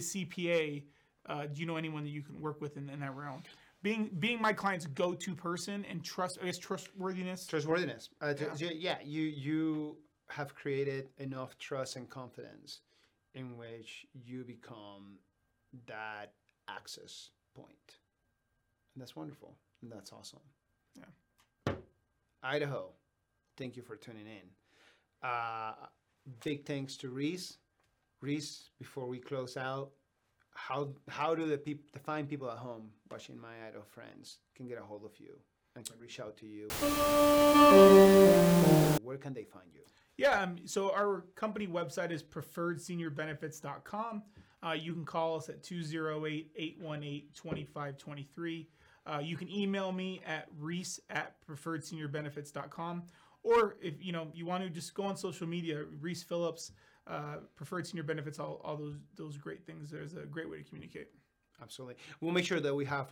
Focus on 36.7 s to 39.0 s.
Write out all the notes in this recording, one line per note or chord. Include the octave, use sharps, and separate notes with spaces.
D4
D4
G3
G3
F3
D#3
D3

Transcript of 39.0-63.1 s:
Where can they find you? Yeah, um, so our company website is preferredseniorbenefits.com. Uh, you can call us at 208 818 2523. Uh, you can email me at reese at preferredseniorbenefits.com. Or if you know you want to just go on social media, Reese Phillips, uh, Preferred Senior Benefits, all, all those those great things. There's a great way to communicate. Absolutely. We'll make sure that we have